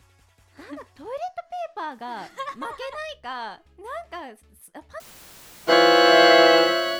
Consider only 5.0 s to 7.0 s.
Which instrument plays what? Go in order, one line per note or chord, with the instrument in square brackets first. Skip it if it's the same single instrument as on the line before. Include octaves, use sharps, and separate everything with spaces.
[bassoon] E3 [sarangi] F4 [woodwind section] C5 E5 [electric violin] C#5 F#6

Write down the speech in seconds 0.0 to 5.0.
トイレットペーパーが 負けないかなんかすパン